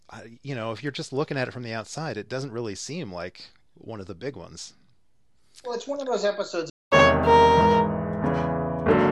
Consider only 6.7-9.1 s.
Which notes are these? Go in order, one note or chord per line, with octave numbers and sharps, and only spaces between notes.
E1 E2 C3 D#3 C#5
A#4
G#1 G#2 E3
E2 C#3 E3
G#1 D3 F#3 A#3